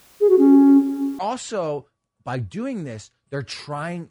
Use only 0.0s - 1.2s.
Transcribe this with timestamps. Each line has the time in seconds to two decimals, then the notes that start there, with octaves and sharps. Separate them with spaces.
0.20 G#4
0.29 F#4
0.38 C#4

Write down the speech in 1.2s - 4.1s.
also by doing this, they're trying